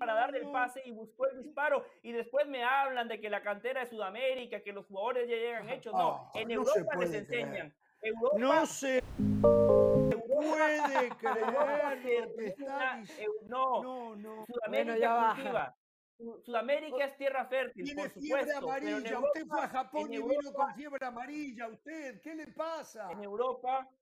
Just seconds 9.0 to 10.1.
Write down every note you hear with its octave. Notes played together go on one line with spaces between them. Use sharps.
G#2 D#3 G#3 C4
A#4 D5
G#4 C5
D3 G#3 C4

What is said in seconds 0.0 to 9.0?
para darle el pase y buscó el disparo. Y después me hablan de que la cantera de Sudamérica, que los jugadores ya llegan hechos. No, en no Europa les enseñan. Europa, No se